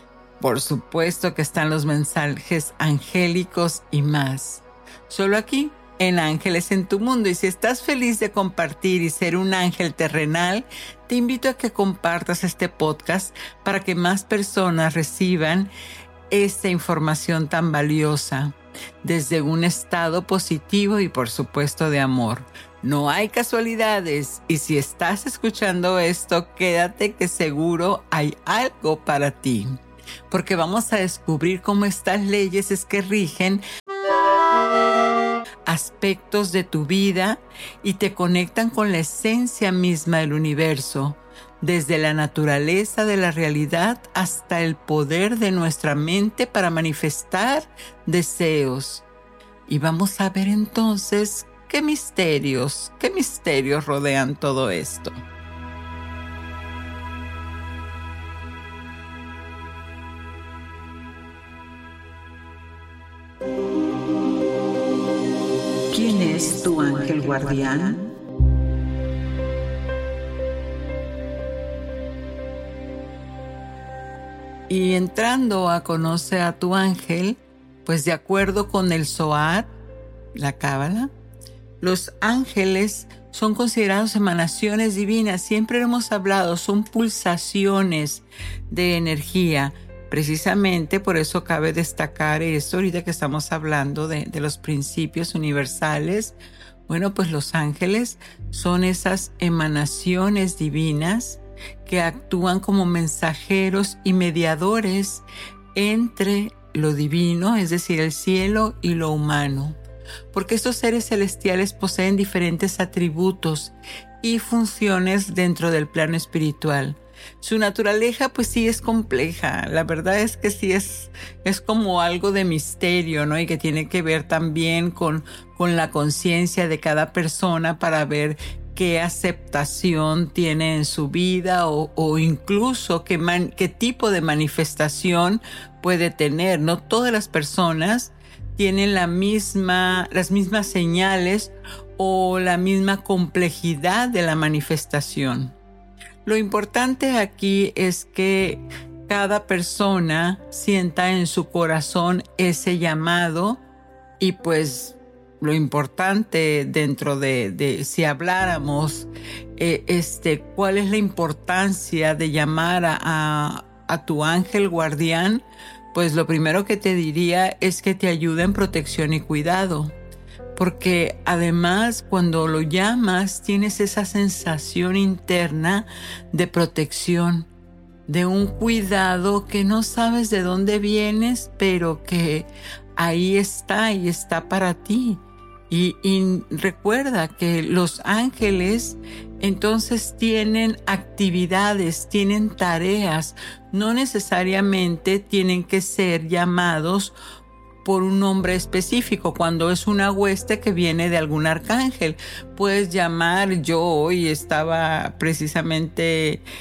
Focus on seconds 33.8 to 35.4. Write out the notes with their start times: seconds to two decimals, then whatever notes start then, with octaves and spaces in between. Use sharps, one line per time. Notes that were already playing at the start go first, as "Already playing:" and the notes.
33.88 G4
34.04 D5
34.09 E4 C#5
34.23 D5
34.30 G4
34.37 E5
34.51 A#3
34.73 G4
34.94 A#3
35.15 G4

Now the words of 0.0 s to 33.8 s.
Por supuesto que están los mensajes angélicos y más. Solo aquí en Ángeles en tu Mundo. Y si estás feliz de compartir y ser un ángel terrenal, te invito a que compartas este podcast para que más personas reciban esta información tan valiosa desde un estado positivo y por supuesto de amor. No hay casualidades y si estás escuchando esto, quédate que seguro hay algo para ti. Porque vamos a descubrir cómo estas leyes es que rigen